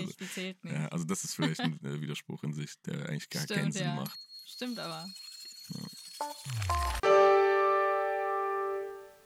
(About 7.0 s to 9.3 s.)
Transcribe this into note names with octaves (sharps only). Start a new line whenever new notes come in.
G4 A4 D5